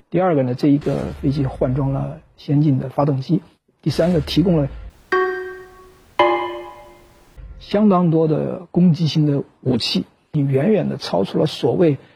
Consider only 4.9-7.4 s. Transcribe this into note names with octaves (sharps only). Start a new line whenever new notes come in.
F#4 G6 A#6
F4 D5 G#5 B5 C6 C7